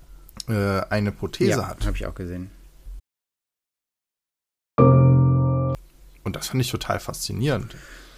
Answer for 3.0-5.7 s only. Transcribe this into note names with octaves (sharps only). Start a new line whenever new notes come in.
F1 A#4 D6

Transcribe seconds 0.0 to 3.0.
äh, eine Prothese ja, hat. habe ich auch gesehen.